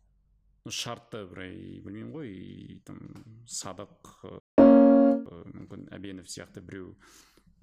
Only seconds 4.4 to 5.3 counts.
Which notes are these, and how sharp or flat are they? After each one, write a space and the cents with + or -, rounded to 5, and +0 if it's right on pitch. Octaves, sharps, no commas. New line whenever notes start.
A#3 +0 C#4 +0 A#4 +0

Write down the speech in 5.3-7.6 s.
мүмкін әбенов сияқты біреу